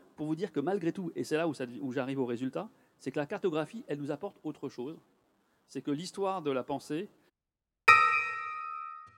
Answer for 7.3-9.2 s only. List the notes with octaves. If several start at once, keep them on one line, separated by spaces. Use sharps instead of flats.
D#6 E6 A#6 D7 D#7